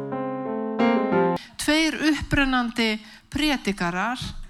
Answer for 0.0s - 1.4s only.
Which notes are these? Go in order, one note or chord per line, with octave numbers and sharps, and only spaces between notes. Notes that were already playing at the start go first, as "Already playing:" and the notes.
Already playing: C#3 G#3
C4
A3
A#3 C4
G#3
F3 G3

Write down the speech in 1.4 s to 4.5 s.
Tveir upprennandi prétikarar